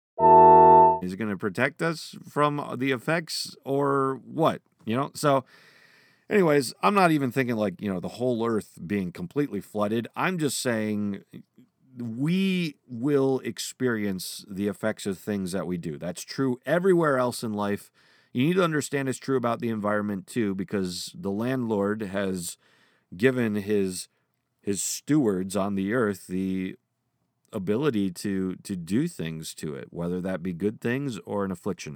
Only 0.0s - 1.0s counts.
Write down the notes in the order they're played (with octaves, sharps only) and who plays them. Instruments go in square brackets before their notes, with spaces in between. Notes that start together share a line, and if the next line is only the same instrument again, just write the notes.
[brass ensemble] E2 F#4 A#4 E5 A5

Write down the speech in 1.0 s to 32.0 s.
Is he going to protect us from the effects or what? You know, so anyways, I'm not even thinking like, you know, the whole earth being completely flooded. I'm just saying we will experience the effects of things that we do. That's true everywhere else in life. You need to understand it's true about the environment too, because the landlord has given his his stewards on the earth the ability to to do things to it, whether that be good things or an affliction